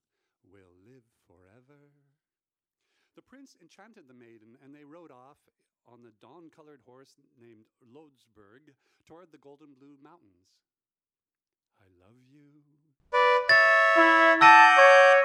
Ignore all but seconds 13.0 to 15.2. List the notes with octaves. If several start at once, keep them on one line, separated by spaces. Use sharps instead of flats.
B4 D5
C#5 E5 A6
E4
F#5 A5 D6 E6 G6 A#6 D#7
C#5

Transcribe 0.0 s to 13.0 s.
will live forever. The prince enchanted the maiden, and they rode off on the dawn colored horse named Lodsburg toward the golden blue mountains. I love you,